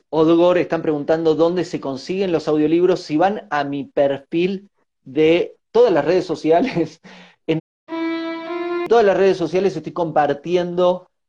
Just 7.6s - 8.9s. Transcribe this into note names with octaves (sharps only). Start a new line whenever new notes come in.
E4
F4